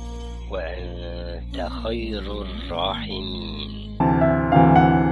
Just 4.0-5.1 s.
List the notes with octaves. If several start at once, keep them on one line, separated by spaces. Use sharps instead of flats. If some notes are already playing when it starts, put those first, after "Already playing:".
Already playing: D2 C3 E3 A5
E5
D2 C3 E3 F5
F#5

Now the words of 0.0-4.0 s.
وأنت خير الراحمين.